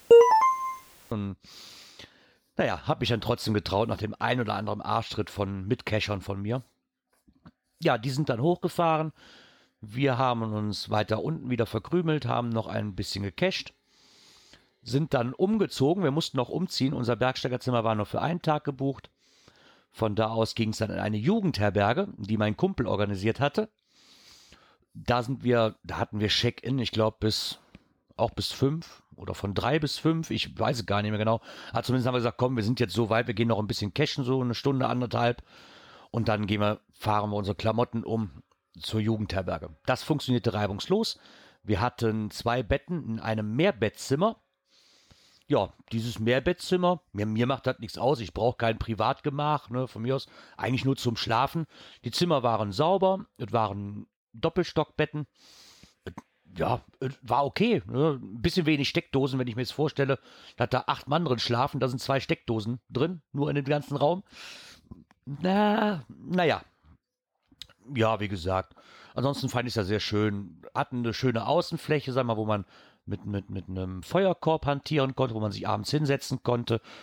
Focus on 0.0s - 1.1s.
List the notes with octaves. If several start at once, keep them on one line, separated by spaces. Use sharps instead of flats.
A#4
B5
A5
C6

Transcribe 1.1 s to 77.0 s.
Und, naja, habe mich dann trotzdem getraut nach dem ein oder anderen Arschtritt von Mitcachern von mir. Ja, die sind dann hochgefahren. Wir haben uns weiter unten wieder verkrümelt, haben noch ein bisschen gecached, sind dann umgezogen. Wir mussten noch umziehen. Unser Bergsteigerzimmer war nur für einen Tag gebucht. Von da aus ging es dann in eine Jugendherberge, die mein Kumpel organisiert hatte da sind wir, da hatten wir Check-in, ich glaube, bis auch bis fünf oder von drei bis fünf, ich weiß es gar nicht mehr genau. Aber zumindest haben wir gesagt, komm, wir sind jetzt so weit, wir gehen noch ein bisschen cashen, so eine Stunde, anderthalb. Und dann gehen wir, fahren wir unsere Klamotten um zur Jugendherberge. Das funktionierte reibungslos. Wir hatten zwei Betten in einem Mehrbettzimmer. Ja, dieses Mehrbettzimmer, mir, mir macht das nichts aus. Ich brauche kein Privatgemach, ne, von mir aus. Eigentlich nur zum Schlafen. Die Zimmer waren sauber. Es waren Doppelstockbetten. Ja, war okay. Ne? Ein bisschen wenig Steckdosen, wenn ich mir jetzt vorstelle, dass da acht Mann drin schlafen, da sind zwei Steckdosen drin, nur in dem ganzen Raum. Na, naja. Ja, wie gesagt. Ansonsten fand ich es ja sehr schön. Hatten eine schöne Außenfläche, sag mal, wo man mit, mit, mit einem Feuerkorb hantieren konnte, wo man sich abends hinsetzen konnte.